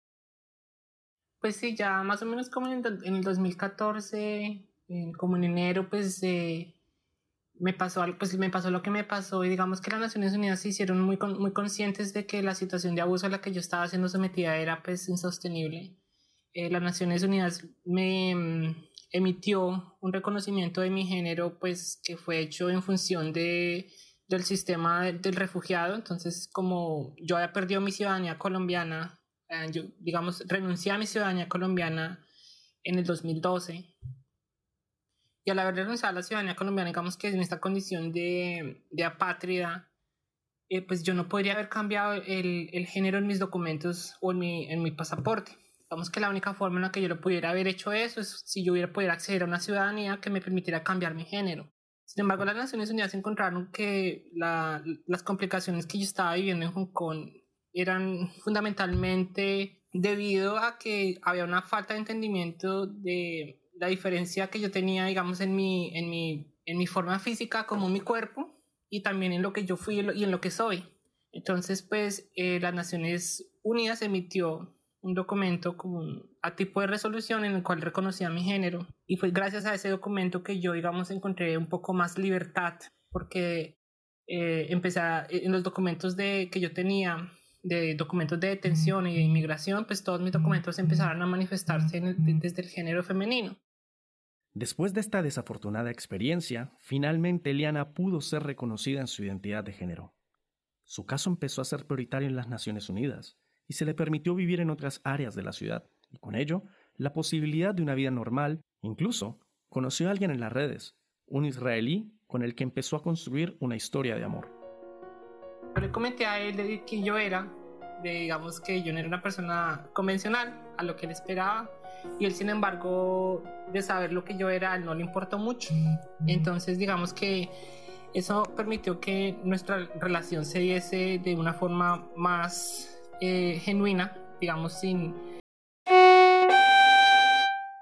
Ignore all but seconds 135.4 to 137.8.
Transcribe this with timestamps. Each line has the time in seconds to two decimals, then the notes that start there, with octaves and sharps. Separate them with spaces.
135.89 F#4
136.51 G5